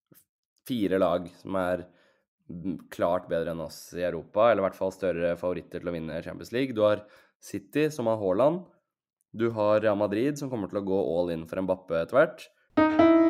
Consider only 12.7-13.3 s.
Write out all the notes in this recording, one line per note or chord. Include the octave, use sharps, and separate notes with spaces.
D#4
E4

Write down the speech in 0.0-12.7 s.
Fire lag som er klart bedre enn oss i Europa, eller i hvert fall større favoritter til å vinne Champions League. Du har City, som har Haaland. Du har Real Madrid, som kommer til å gå all in for Mbappe etter hvert.